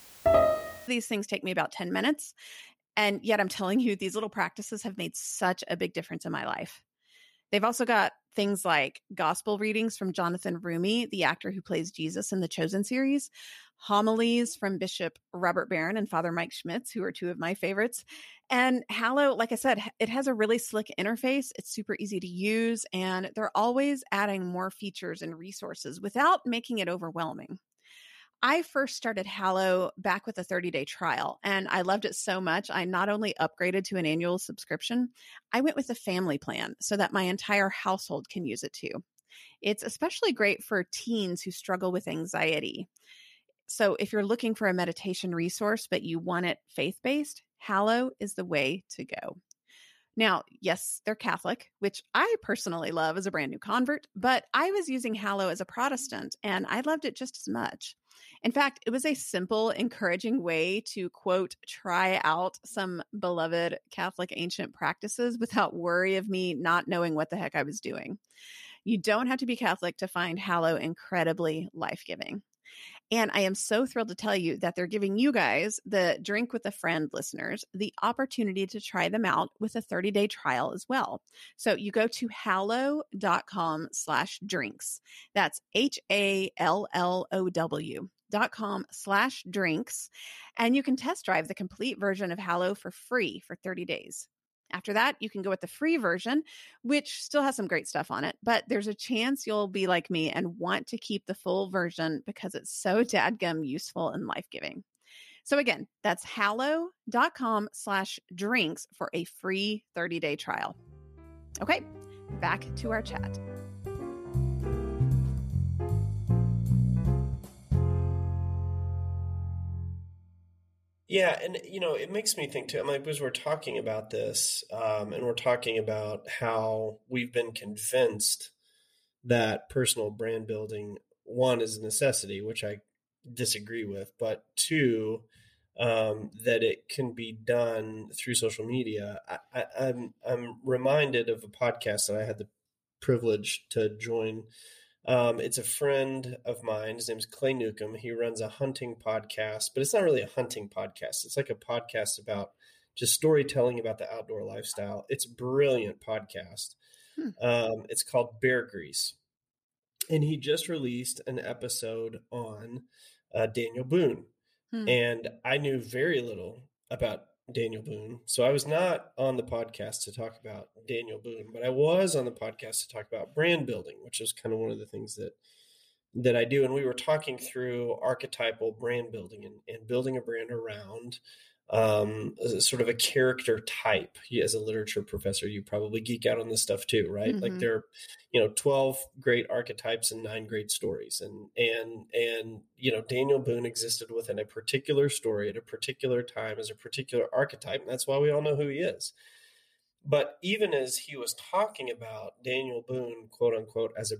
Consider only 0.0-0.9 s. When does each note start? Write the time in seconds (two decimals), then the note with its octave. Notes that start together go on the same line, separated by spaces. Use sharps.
0.26 E5
0.34 D#5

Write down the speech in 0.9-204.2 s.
these things take me about 10 minutes. And yet, I'm telling you, these little practices have made such a big difference in my life. They've also got things like gospel readings from Jonathan Roumie, the actor who plays Jesus in the Chosen series, homilies from Bishop Robert Barron and Father Mike Schmitz, who are two of my favorites. And Hallow, like I said, it has a really slick interface. It's super easy to use, and they're always adding more features and resources without making it overwhelming. I first started Hallow back with a 30 day trial and I loved it so much. I not only upgraded to an annual subscription, I went with a family plan so that my entire household can use it too. It's especially great for teens who struggle with anxiety. So if you're looking for a meditation resource, but you want it faith based, Hallow is the way to go. Now, yes, they're Catholic, which I personally love as a brand new convert, but I was using Hallow as a Protestant and I loved it just as much. In fact, it was a simple, encouraging way to quote, try out some beloved Catholic ancient practices without worry of me not knowing what the heck I was doing. You don't have to be Catholic to find Hallow incredibly life giving. And I am so thrilled to tell you that they're giving you guys, the Drink with a Friend listeners, the opportunity to try them out with a 30 day trial as well. So you go to hallow.com slash drinks. That's H A L L O W dot com slash drinks and you can test drive the complete version of hallow for free for 30 days after that, you can go with the free version, which still has some great stuff on it, but there's a chance you'll be like me and want to keep the full version because it's so dadgum useful and life giving. So again, that's hallow.com slash drinks for a free 30 day trial. Okay, back to our chat. Yeah, and you know, it makes me think too. I mean, because we're talking about this, um, and we're talking about how we've been convinced that personal brand building one is a necessity, which I disagree with, but two, um, that it can be done through social media. I, I'm I'm reminded of a podcast that I had the privilege to join um, it's a friend of mine. His name is Clay Newcomb. He runs a hunting podcast, but it's not really a hunting podcast. It's like a podcast about just storytelling about the outdoor lifestyle. It's a brilliant podcast. Hmm. Um, it's called Bear Grease. And he just released an episode on uh, Daniel Boone. Hmm. And I knew very little about Daniel Boone. So I was not on the podcast to talk about Daniel Boone, but I was on the podcast to talk about brand building, which is kind of one of the things that that I do. And we were talking through archetypal brand building and, and building a brand around um, sort of a character type. As a literature professor, you probably geek out on this stuff too, right? Mm-hmm. Like there are, you know, twelve great archetypes and nine great stories, and and and you know, Daniel Boone existed within a particular story at a particular time as a particular archetype, and that's why we all know who he is. But even as he was talking about Daniel Boone, quote unquote, as a